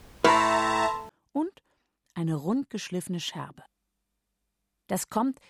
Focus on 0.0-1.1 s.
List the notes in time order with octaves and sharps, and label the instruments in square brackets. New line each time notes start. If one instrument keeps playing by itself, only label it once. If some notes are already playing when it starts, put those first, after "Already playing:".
[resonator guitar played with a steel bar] A2 [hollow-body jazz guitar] B4 [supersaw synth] E5 A5 A#5 [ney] C6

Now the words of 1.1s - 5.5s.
und eine rundgeschliffene Scherbe. Das kommt,